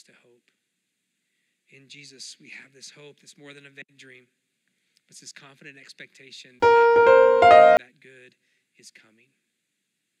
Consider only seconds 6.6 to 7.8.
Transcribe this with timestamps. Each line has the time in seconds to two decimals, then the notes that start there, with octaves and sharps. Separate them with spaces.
6.62 A#4
6.96 A#4
7.07 C5
7.42 F5
7.51 D#5